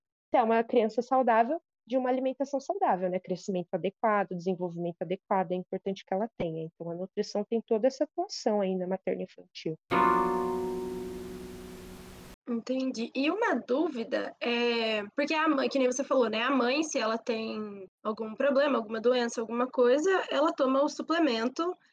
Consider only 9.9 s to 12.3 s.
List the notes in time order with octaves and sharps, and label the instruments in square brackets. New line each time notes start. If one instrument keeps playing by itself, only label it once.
[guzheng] F3 F#3 A#3 B3 D4 F4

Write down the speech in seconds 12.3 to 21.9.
Entendi. E uma dúvida é, porque a mãe, que nem você falou, né? A mãe, se ela tem algum problema, alguma doença, alguma coisa, ela toma o suplemento